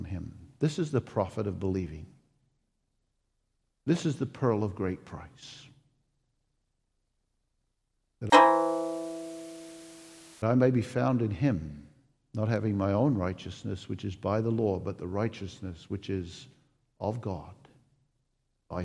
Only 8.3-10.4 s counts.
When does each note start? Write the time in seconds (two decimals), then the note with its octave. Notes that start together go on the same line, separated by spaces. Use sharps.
8.32 E3 B4 C5 A#5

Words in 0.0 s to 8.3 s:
Him. This is the profit of believing. This is the pearl of great price. That